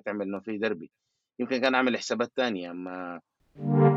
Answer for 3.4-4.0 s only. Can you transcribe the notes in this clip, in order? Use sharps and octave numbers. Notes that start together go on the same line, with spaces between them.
D3 G3 A#3